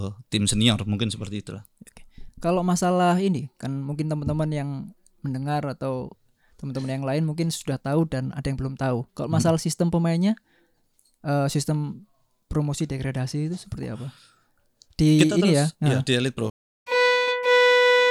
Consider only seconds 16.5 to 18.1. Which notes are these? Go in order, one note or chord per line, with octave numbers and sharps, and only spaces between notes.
B4
B4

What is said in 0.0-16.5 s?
tim senior mungkin seperti itulah Kalau masalah ini kan mungkin teman-teman yang mendengar atau teman-teman yang lain mungkin sudah tahu dan ada yang belum tahu. Kalau Hmm. masalah sistem pemainnya eh, sistem promosi degradasi itu seperti apa? Di kita ini terus ya. ya di Elite Pro.